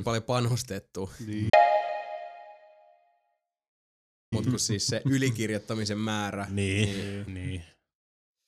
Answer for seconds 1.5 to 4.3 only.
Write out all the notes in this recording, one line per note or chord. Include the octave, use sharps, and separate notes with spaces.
D#5 F5 G#5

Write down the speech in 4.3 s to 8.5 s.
mutta kun siis se ylikirjoittamisen määrä Niin, niin.